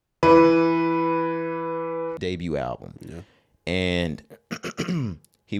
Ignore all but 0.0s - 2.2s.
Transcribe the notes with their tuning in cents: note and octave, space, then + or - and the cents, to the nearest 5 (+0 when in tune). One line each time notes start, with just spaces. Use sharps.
E3 +10 B4 +0